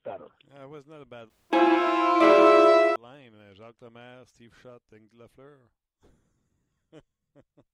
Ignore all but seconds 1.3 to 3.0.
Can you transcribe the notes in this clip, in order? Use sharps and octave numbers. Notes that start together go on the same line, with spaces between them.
E4 F4 C5 G#5
F#4 G#4 D5 E5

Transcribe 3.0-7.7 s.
line. Uh, Jacques Lemaire, Steve Schott, and Lafleur.